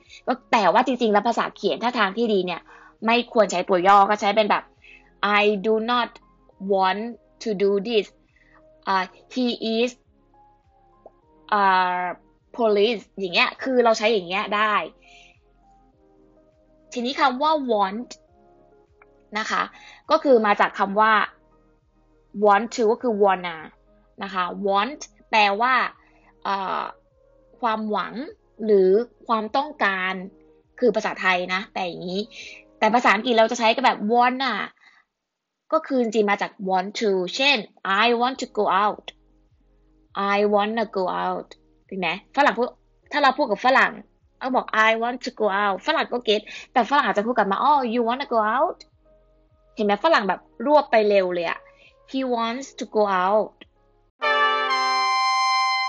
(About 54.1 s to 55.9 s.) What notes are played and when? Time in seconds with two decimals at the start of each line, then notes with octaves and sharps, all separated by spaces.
54.22 C4 G4 A4 D5
54.69 G5 C6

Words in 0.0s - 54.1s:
ก็แต่ว่าจริงๆ แล้วภาษาเขียนถ้าทางที่ดีเนี่ยไม่ควรใช้ตัวย่อก็ใช้เป็นแบบ I do not want to do this uh, he is uh, police อย่างเงี้ย คือเราใช้อย่างเงี้ยได้ ทีนี้คำว่า want นะคะก็คือมาจากคำว่า want to ก็คือ wanna นะคะ want แปลว่า ความหวังหรือความต้องการคือภาษาไทยนะ แต่อย่างนี้ แต่ภาษาอังกฤษเราจะใช้ก็แบบ want อะ ก็คือจริงมาจาก want to เช่น I want to go out I wanna go out เห็นไหมฝรั่งพูดถ้าเราพูดกับฝรั่ง เขาบอก I want to go out ฝรั่งก็เก็ต แต่ฝรั่งอาจจะพูดกลับมาอ๋อ you wanna go out เห็นไหมฝรั่งแบบรวบไปเร็วเลยอะ he wants to go out